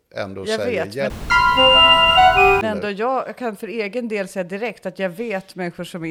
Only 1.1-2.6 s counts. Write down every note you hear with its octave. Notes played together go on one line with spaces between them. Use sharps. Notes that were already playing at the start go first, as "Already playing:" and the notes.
B5 C6 F6
C4 F7
E5
F#5
G4 D#7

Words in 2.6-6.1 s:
men ändå jag kan för egen del säga direkt att jag vet människor som är